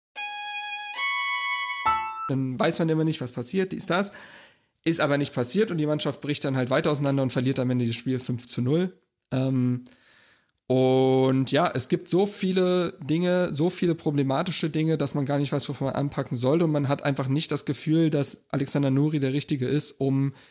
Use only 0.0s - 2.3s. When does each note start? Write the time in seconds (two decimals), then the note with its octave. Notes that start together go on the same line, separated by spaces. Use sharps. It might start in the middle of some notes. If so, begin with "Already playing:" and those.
0.16 G#5
0.96 B5 C#6
1.86 A5 E6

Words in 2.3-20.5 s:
Dann weiß man immer nicht, was passiert, ist das. Ist aber nicht passiert und die Mannschaft bricht dann halt weiter auseinander und verliert am Ende das Spiel 5 zu 0. Ähm, und ja, es gibt so viele Dinge, so viele problematische Dinge, dass man gar nicht weiß, wovon man anpacken soll. Und man hat einfach nicht das Gefühl, dass Alexander Nuri der Richtige ist, um